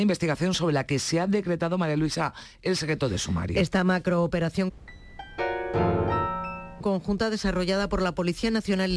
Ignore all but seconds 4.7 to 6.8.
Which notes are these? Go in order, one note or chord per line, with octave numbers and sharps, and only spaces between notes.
B6
G5
F4 F#4 A#4 C#5 D5 F#5
D#1 G#1 F2 A3 F5
G5 A#5 E6
E7